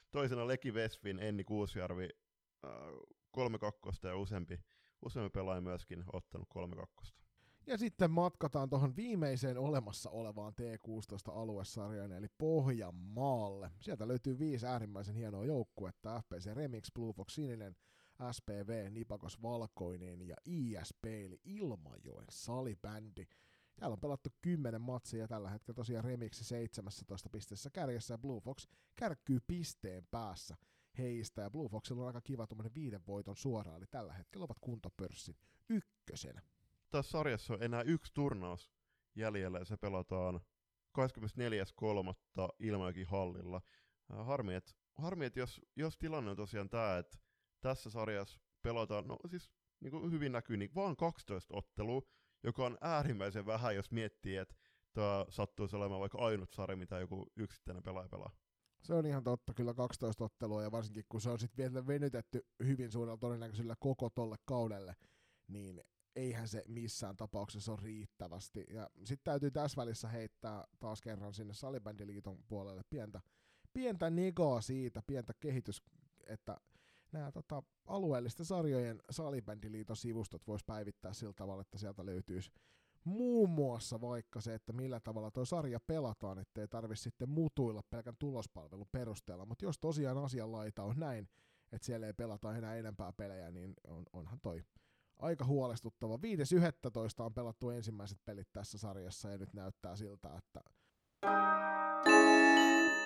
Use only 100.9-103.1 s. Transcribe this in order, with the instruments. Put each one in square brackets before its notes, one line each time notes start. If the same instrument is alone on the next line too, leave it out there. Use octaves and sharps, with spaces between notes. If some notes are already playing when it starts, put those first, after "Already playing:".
[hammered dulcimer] G3 D#4
[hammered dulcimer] G#3 C#5 [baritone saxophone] C#4 [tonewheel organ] E4 [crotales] A6 E7
[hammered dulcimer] A#5 [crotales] F#7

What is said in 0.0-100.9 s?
Toisena Leki Vesvin, Enni Kuusjärvi, äh, kolme kakkosta ja useampi, useampi pelaaja myöskin ottanut kolme kakkosta. Ja sitten matkataan tuohon viimeiseen olemassa olevaan T16-aluesarjaan, eli Pohjanmaalle. Sieltä löytyy viisi äärimmäisen hienoa joukkuetta, FPC Remix, Blue Fox Sininen, SPV, Nipakos Valkoinen ja ISP, eli Ilmajoen salibändi. Täällä on pelattu 10 matsia tällä hetkellä tosiaan Remixi 17 pisteessä kärjessä ja Blue Fox kärkkyy pisteen päässä heistä ja Blue Foxilla on aika kiva tuommoinen viiden voiton suoraan, eli tällä hetkellä ovat kuntopörssin ykkösenä. Tässä sarjassa on enää yksi turnaus jäljellä ja se pelataan 24.3. Ilmajoki hallilla. Harmi, että harmi, että jos, jos tilanne on tosiaan tämä, että tässä sarjassa pelataan, no siis niin kuin hyvin näkyy, niin vaan 12 ottelua, joka on äärimmäisen vähän, jos miettii, että tämä sattuisi olemaan vaikka ainut sarja, mitä joku yksittäinen pelaaja pelaa. Se on ihan totta, kyllä 12 ottelua, ja varsinkin kun se on sitten vielä venytetty hyvin suurella todennäköisyydellä koko tolle kaudelle, niin eihän se missään tapauksessa ole riittävästi. Ja sitten täytyy tässä välissä heittää taas kerran sinne Salibändiliiton puolelle pientä, pientä negoa siitä, pientä kehitys, että nämä tota, alueellisten sarjojen Salibändiliiton sivustot voisi päivittää sillä tavalla, että sieltä löytyisi muun muassa vaikka se, että millä tavalla tuo sarja pelataan, ettei tarvitse sitten mutuilla pelkän tulospalvelun perusteella, mutta jos tosiaan asianlaita on näin, että siellä ei pelata enää enempää pelejä, niin on, onhan toi aika huolestuttava. 5.11. on pelattu ensimmäiset pelit tässä sarjassa ja nyt näyttää siltä, että